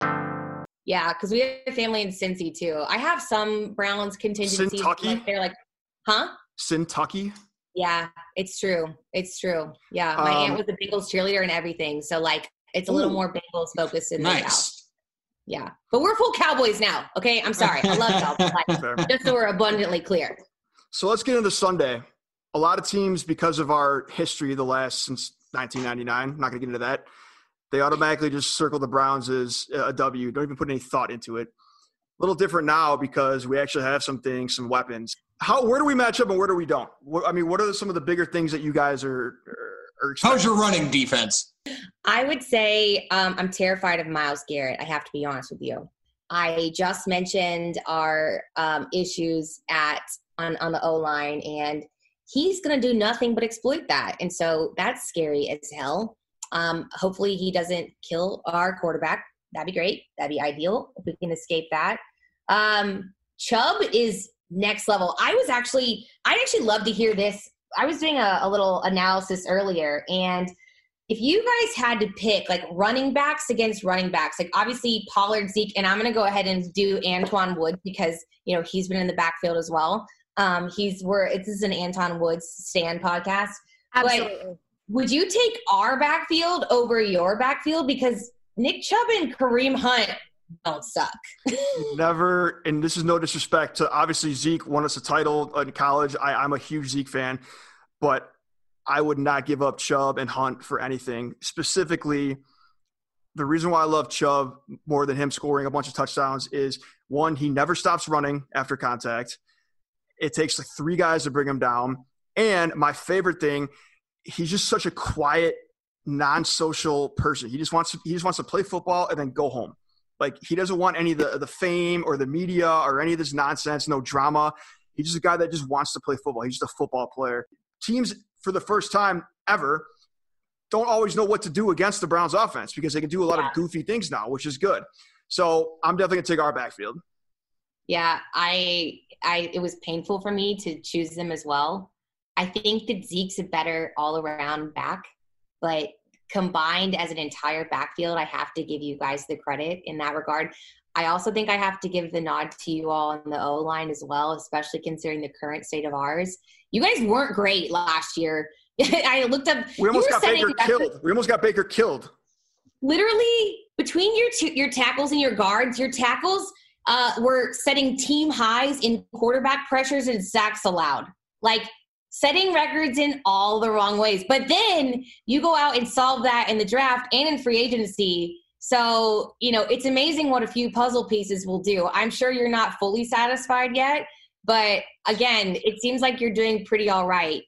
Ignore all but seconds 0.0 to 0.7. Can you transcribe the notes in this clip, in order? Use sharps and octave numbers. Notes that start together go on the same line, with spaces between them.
G2 D3 F3 A3 C4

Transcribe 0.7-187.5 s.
Yeah, because we have a family in Cincy too. I have some Browns contingencies. Like they're like, huh? Kentucky. Yeah, it's true. It's true. Yeah, my Um, aunt was a Bengals cheerleader and everything. So like, it's a little Ooh. more Bengals focused in the house. Nice. Yeah, but we're full Cowboys now. Okay, I'm sorry. I love y'all. but, like, Fair. just so we're abundantly clear. So let's get into Sunday. A lot of teams, because of our history, the last since 1999, I'm not going to get into that. They automatically just circle the Browns as a W. Don't even put any thought into it. A little different now because we actually have some things, some weapons. How? Where do we match up and where do we don't? What, I mean, what are some of the bigger things that you guys are are, are expecting? How's your running defense? I would say um, I'm terrified of Myles Garrett. I have to be honest with you. I just mentioned our um, issues at on on the O line, and he's going to do nothing but exploit that, and so that's scary as hell. Um, hopefully, he doesn't kill our quarterback. That'd be great. That'd be ideal if we can escape that. Um, Chubb is next level. I was actually, I'd actually love to hear this. I was doing a, a little analysis earlier, and if you guys had to pick like running backs against running backs, like obviously Pollard, Zeke, and I'm going to go ahead and do Antoine Woods because you know he's been in the backfield as well. Um, he's we're this is an Anton Woods stand podcast. But- Absolutely. Would you take our backfield over your backfield because Nick Chubb and Kareem Hunt don't suck? Never, and this is no disrespect to obviously Zeke won us a title in college. I, I'm a huge Zeke fan, but I would not give up Chubb and Hunt for anything. Specifically, the reason why I love Chubb more than him scoring a bunch of touchdowns is one, he never stops running after contact. It takes like three guys to bring him down. And my favorite thing, he's just such a quiet, non-social person. He just wants to, he just wants to play football and then go home. Like he doesn't want any of the the fame or the media or any of this nonsense, no drama. He's just a guy that just wants to play football. He's just a football player. Teams for the first time ever don't always know what to do against the Browns offense because they can do a lot Yeah. of goofy things now, which is good. So I'm definitely gonna take our backfield. Yeah, I I it was painful for me to choose them as well. I think that Zeke's a better all around back, but combined as an entire backfield, I have to give you guys the credit in that regard. I also think I have to give the nod to you all on the O line as well, especially considering the current state of ours. You guys weren't great last year. I looked up. We almost got Baker killed. We almost got Baker killed. literally between your two, your tackles and your guards, your tackles uh, were setting team highs in quarterback pressures and sacks allowed. Like setting records in all the wrong ways. But then you go out and solve that in the draft and in free agency. So, you know, it's amazing what a few puzzle pieces will do. I'm sure you're not fully satisfied yet, but again, it seems like you're doing pretty all right.